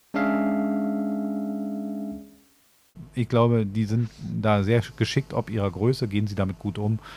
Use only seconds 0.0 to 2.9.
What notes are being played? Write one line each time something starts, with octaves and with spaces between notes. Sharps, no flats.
G#3 C#4 D4 G#4 E5 F5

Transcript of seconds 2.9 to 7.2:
ich glaube, die sind da sehr geschickt ob ihrer Größe, gehen sie damit gut um